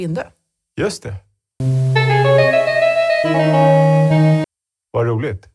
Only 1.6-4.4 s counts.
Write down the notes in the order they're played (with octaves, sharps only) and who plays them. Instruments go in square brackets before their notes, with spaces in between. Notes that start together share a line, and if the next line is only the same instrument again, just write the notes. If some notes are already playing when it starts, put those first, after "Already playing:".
Already playing: [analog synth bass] C3
[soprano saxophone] A4
G#4
C#5
D#5
E5
D#5
E5
E5
D#5
[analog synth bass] D#3 [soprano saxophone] E4
[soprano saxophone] C#4
D#4
C#4
[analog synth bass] D#3 [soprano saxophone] D#4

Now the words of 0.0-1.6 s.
Rindö. Just det.